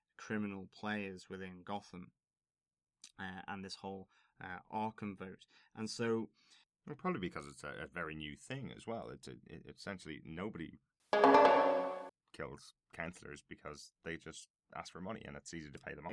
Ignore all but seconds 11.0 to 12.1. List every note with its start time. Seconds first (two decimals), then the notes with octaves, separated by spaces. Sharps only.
11.13 G#3
11.24 C#3
11.34 D4
11.45 F#3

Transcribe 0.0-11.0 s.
criminal players within Gotham uh, and this whole uh, Arkham vote. And so, Well, probably because it's a, a very new thing as well. It's a, it, essentially nobody